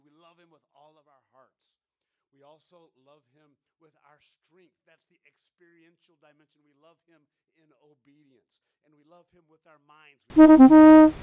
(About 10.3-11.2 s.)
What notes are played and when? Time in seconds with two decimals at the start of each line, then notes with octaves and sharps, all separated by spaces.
10.37 D#4
10.47 D#4
10.58 C4
10.69 D#4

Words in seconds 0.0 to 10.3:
We love Him with all of our hearts. We also love him with our strength. That's the experiential dimension. We love him in obedience. And we love him with our minds.